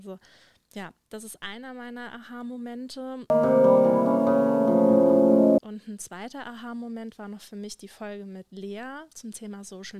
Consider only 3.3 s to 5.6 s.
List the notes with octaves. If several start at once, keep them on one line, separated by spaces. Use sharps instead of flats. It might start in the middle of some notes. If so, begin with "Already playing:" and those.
Already playing: D#3 A#3
C3
G3
E3
C#4
C#3
A3
F3
A2
A2
G#3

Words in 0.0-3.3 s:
Also ja, das ist einer meiner Aha-Momente.